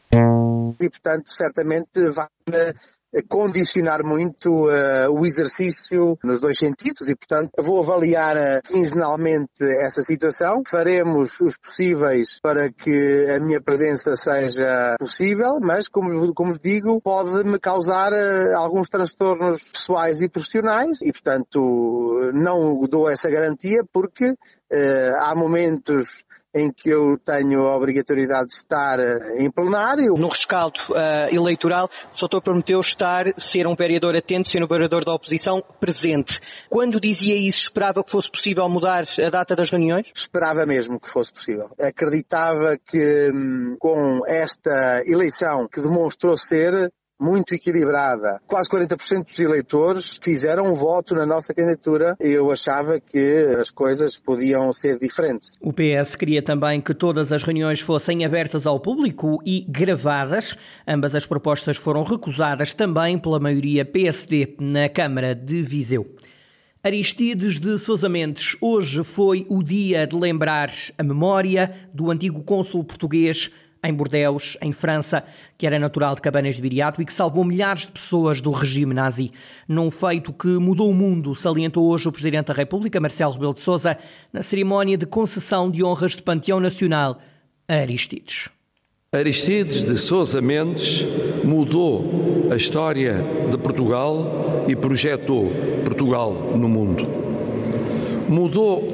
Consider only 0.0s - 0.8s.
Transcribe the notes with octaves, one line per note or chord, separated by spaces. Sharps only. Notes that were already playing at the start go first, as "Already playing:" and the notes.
A#2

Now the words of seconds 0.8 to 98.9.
e, portanto, certamente vai condicionar muito uh, o exercício nos dois sentidos e, portanto, vou avaliar uh, quinzenalmente essa situação. Faremos os possíveis para que a minha presença seja possível, mas, como, como digo, pode-me causar uh, alguns transtornos pessoais e profissionais e, portanto, não dou essa garantia porque há momentos em que eu tenho a obrigatoriedade de estar eh, em plenário. No rescaldo uh, eleitoral, o doutor prometeu estar, ser um vereador atento, ser um vereador da oposição presente. Quando dizia isso, esperava que fosse possível mudar a data das reuniões? Esperava mesmo que fosse possível. Acreditava que hum, com esta eleição que demonstrou ser, muito equilibrada. Quase 40% dos eleitores fizeram um voto na nossa candidatura eu achava que as coisas podiam ser diferentes. O PS queria também que todas as reuniões fossem abertas ao público e gravadas. Ambas as propostas foram recusadas também pela maioria PSD na Câmara de Viseu. Aristides de Sousa Mendes, hoje foi o dia de lembrar a memória do antigo cônsul português em Bordeus, em França, que era natural de Cabanas de Viriato e que salvou milhares de pessoas do regime nazi. Num feito que mudou o mundo, salientou hoje o Presidente da República, Marcelo Rebelo de Sousa, na cerimónia de concessão de honras de Panteão Nacional a Aristides. Aristides de Sousa Mendes mudou a história de Portugal e projetou Portugal no mundo. Mudou